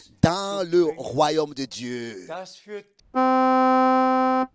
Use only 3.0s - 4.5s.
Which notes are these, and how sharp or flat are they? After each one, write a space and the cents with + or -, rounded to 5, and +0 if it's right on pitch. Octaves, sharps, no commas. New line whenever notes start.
C4 -20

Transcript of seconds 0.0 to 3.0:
dans le royaume de Dieu,